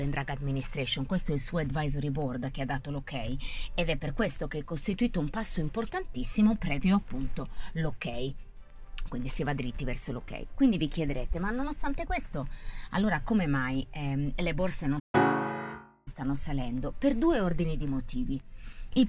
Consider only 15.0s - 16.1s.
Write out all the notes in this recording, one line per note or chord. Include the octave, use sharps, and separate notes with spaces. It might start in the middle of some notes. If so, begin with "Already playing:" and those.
A1 A2 C#3 C#4 F#4 G#5